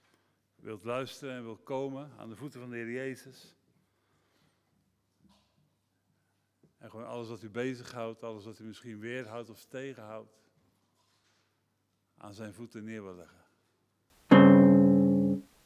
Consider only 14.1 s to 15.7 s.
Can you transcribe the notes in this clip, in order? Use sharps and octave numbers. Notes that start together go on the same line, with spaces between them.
G2 C#3 C4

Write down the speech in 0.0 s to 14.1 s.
wilt luisteren en wilt komen aan de voeten van de Heer Jezus. En gewoon alles wat u bezighoudt, alles wat u misschien weerhoudt of tegenhoudt, aan zijn voeten neer wil leggen.